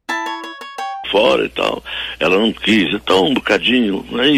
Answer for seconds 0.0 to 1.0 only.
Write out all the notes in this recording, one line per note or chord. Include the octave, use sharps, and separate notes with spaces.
E4 A5
C#5
C#5
C#5
C#5 G5